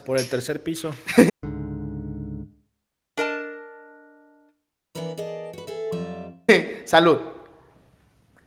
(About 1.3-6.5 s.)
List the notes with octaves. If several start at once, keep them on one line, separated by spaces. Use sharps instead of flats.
C#2 G#2 D3
D4 A#4 D#5 A5
E3 B3 D4 A#4 B4 A#5
G#4 A#4 D5 D#5 A5
F#4 B4
G#4 A4 E5
F2 F#3 G3 F4 D5 E5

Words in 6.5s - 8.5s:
salud.